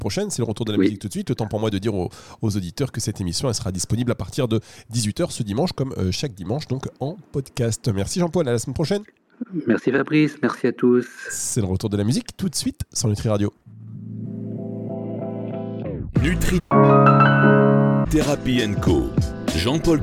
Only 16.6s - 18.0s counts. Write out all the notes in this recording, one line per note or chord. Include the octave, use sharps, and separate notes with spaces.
C#3 G#3 D#4 C#6
D#6
E6
E6
F#6
C#3 G#3 D#4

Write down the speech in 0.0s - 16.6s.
prochaine. C'est le retour de la Oui. musique tout de suite. Le temps pour moi de dire aux, aux auditeurs que cette émission elle sera disponible à partir de 18h ce dimanche comme euh, chaque dimanche donc en podcast. Merci Jean-Paul. À la semaine prochaine. Merci Fabrice, merci à tous. C'est le retour de la musique tout de suite sur Nutri Radio. Nutri